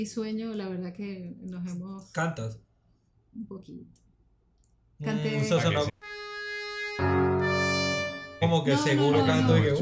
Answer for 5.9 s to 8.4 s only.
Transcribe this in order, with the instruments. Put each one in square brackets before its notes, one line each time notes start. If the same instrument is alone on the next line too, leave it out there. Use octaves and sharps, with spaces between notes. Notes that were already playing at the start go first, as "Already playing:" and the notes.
[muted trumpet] G#4
[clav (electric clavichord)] F#2 C#3 F#3
[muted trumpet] D5